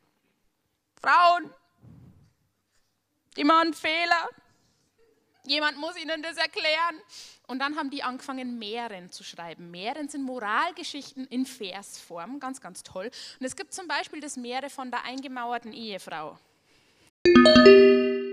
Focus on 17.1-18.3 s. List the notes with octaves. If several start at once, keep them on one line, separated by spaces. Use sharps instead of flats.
F4
B3
D#5
B3
G4